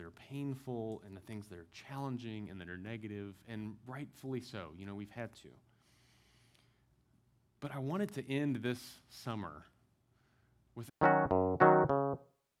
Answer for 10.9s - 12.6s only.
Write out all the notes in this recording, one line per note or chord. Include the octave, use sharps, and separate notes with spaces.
D#3 F#3 C#4 F#4
F#2
D#3 F#3 C#4 F#4
C#3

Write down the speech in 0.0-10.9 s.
are painful and the things that are challenging and that are negative, and rightfully so. You know, we've had to. But I wanted to end this summer with